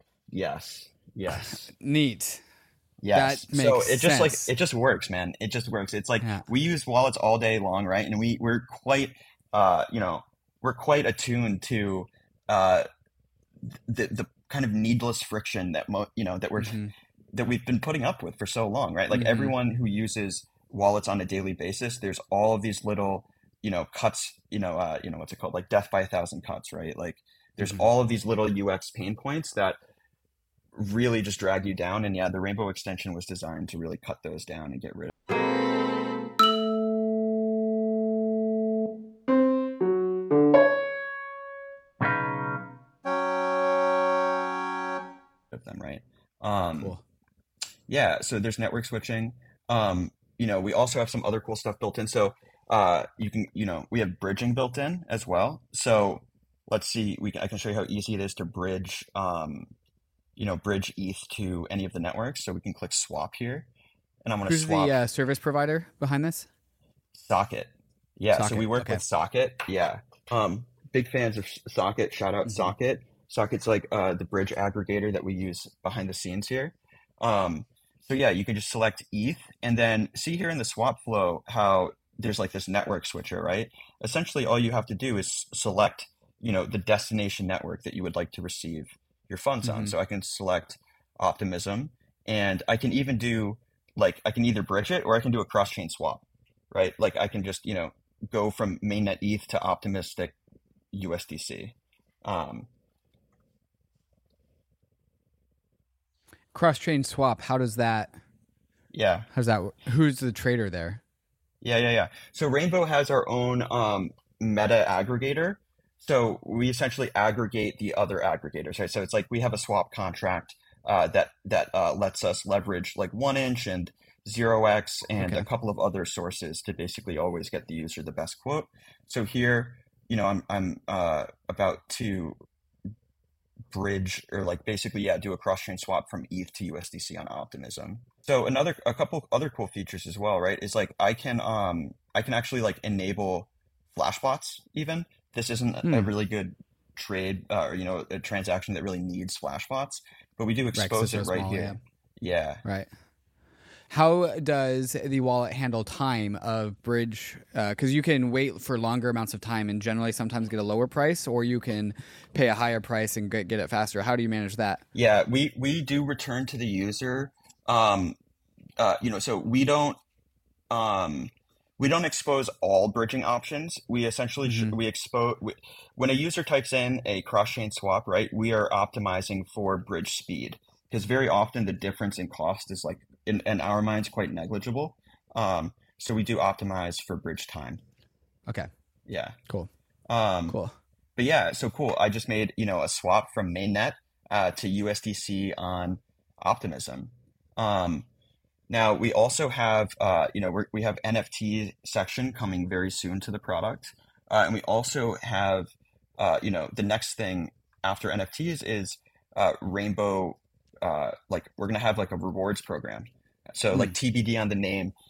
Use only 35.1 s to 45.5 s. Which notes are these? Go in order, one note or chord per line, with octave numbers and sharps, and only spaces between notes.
B2 G#3 A#3 C4 A4 B5
A3 E6 F#7
C4
F#3
D3
C#5
B1 C#3 B3 D#4 B4 F5
F#3 C#4 C#5 G5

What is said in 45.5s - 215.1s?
of them, right? Um, Cool. yeah, so there's network switching. Um, you know, we also have some other cool stuff built in. So uh, you can, you know, we have bridging built in as well. So let's see, we can, I can show you how easy it is to bridge, um, you know, bridge ETH to any of the networks. So we can click swap here, and I'm going to Who's swap the uh, service provider behind this? Socket. Yeah, so we work okay. with Socket. Yeah. Um, big fans of Socket. Shout out Mhm. Socket. Socket's like uh, the bridge aggregator that we use behind the scenes here. Um, so yeah, you can just select ETH and then see here in the swap flow how there's like this network switcher, right? Essentially, all you have to do is select, you know, the destination network that you would like to receive your funds on. Mhm. So I can select Optimism, and I can even do like I can either bridge it or I can do a cross chain swap, right? Like I can just you know go from mainnet ETH to optimistic USDC. Um, Cross chain swap. How does that? yeah, How's that? Who's the trader there? yeah, yeah, yeah. So Rainbow has our own um, meta aggregator. So we essentially aggregate the other aggregators, right? So it's like we have a swap contract uh, that that uh, lets us leverage like 1inch and zero x and Okay. a couple of other sources to basically always get the user the best quote. So here, you know, I'm I'm uh, about to bridge or like basically yeah do a cross chain swap from ETH to USDC on Optimism. So another a couple other cool features as well, right? Is like I can um I can actually like enable flashbots even. This isn't a Hmm. really good trade uh, or you know a transaction that really needs flashbots, but we do expose it's it right small, here. Yeah. Right. How does the wallet handle time of bridge? Because you can wait for longer amounts of time and generally sometimes get a lower price, or you can pay a higher price and get, get it faster. How do you manage that? Yeah, we we do return to the user. Um, uh, you know, so we don't um, we don't expose all bridging options. We essentially sh- Mhm. we expose we, when a user types in a cross chain swap, right? We are optimizing for bridge speed because very often the difference in cost is like in, in our minds quite negligible. Um, so we do optimize for bridge time. Okay, Yeah. Cool. Um, cool. but yeah, so cool. I just made you know a swap from mainnet uh, to USDC on Optimism. Um, now we also have uh, you know we're, we have NFT section coming very soon to the product, uh, and we also have uh, you know the next thing after NFTs is uh, Rainbow. Uh, like we're gonna have like a rewards program, so like TBD on the name,